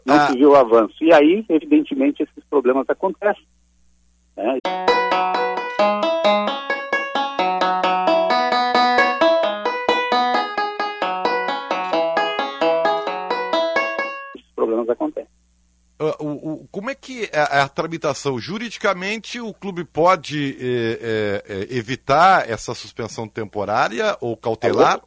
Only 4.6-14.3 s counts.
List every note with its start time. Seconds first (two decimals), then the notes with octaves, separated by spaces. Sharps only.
4.65 F#3
4.88 B4
5.11 F#3
5.34 B4
5.57 B4
5.79 G#3
6.03 E4
6.24 G#3
6.47 C#4
6.70 C#5
6.93 C#5
7.15 C#4
7.39 F#3
7.61 F#3
7.84 F#3
8.07 E4
8.30 B3
8.52 B3
8.75 B3
8.98 C#5
9.21 E4
9.43 G#3
9.65 B4
9.89 B4
10.12 B3
10.34 G#4
10.58 G#4
10.80 G#4
11.02 F#3
11.25 B4
11.48 C#4
11.71 F#3
11.93 E3
12.17 G#4
12.39 C#4
12.61 E3
12.85 G#4
13.07 F#3
13.30 B4
13.53 E4
13.76 C#5
13.99 C#5